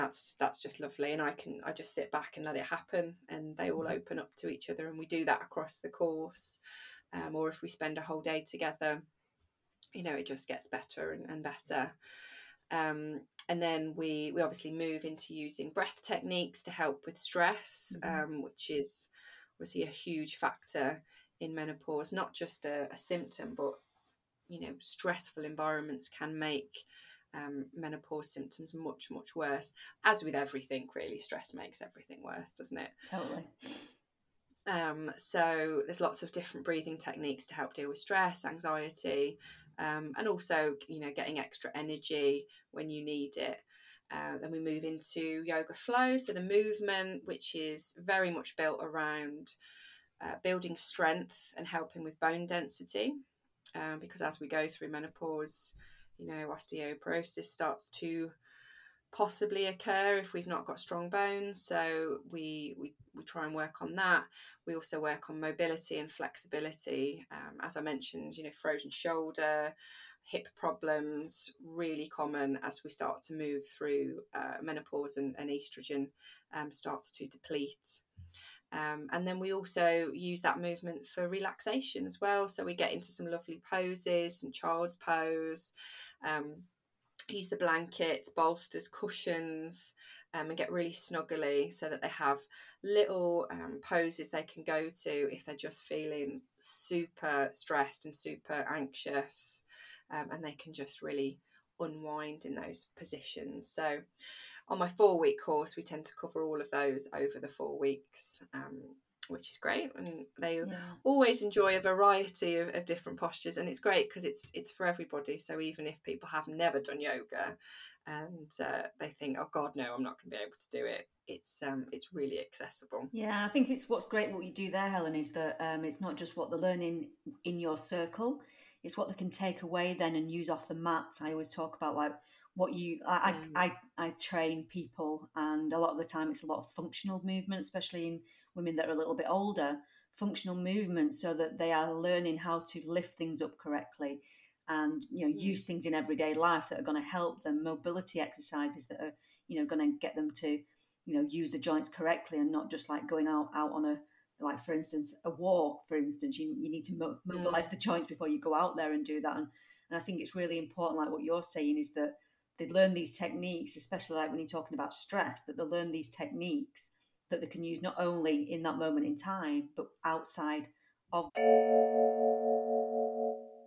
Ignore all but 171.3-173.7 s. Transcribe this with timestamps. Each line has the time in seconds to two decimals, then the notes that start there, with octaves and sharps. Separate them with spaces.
171.35 A#3 A4 C#5 D#5 F5 F#5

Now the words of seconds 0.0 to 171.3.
that's that's just lovely and i can i just sit back and let it happen and they all mm-hmm. open up to each other and we do that across the course. Um, or if we spend a whole day together you know it just gets better and, and better um, and then we we obviously move into using breath techniques to help with stress, mm-hmm. um, which is obviously a huge factor in menopause. Not just a, a symptom, but you know, stressful environments can make um, menopause symptoms much much worse. As with everything, really, stress makes everything worse, doesn't it? Totally. Um, so there's lots of different breathing techniques to help deal with stress, anxiety, um, and also you know getting extra energy when you need it. Uh, then we move into yoga flow, so the movement, which is very much built around uh, building strength and helping with bone density, um, because as we go through menopause, you know osteoporosis starts to possibly occur if we've not got strong bones. So we we, we try and work on that. We also work on mobility and flexibility. Um, as I mentioned, you know, frozen shoulder, hip problems, really common as we start to move through uh, menopause and, and estrogen um, starts to deplete. Um, and then we also use that movement for relaxation as well. So we get into some lovely poses and child's pose. Um, use the blankets, bolsters, cushions, um, and get really snuggly so that they have little um, poses they can go to if they're just feeling super stressed and super anxious, um, and they can just really unwind in those positions. So, on my four week course, we tend to cover all of those over the four weeks. Um, which is great and they yeah. always enjoy a variety of, of different postures and it's great because it's it's for everybody so even if people have never done yoga and uh, they think oh god no i'm not going to be able to do it it's um it's really accessible yeah i think it's what's great what you do there helen is that um, it's not just what they're learning in your circle it's what they can take away then and use off the mat i always talk about like what you I, mm. I, I train people and a lot of the time it's a lot of functional movement especially in women that are a little bit older functional movement so that they are learning how to lift things up correctly and you know mm. use things in everyday life that are going to help them mobility exercises that are you know going to get them to you know use the joints correctly and not just like going out out on a like for instance a walk for instance you, you need to mo- mobilize mm. the joints before you go out there and do that and, and i think it's really important like what you're saying is that they learn these techniques especially like when you're talking about stress that they learn these techniques that they can use not only in that moment in time but outside of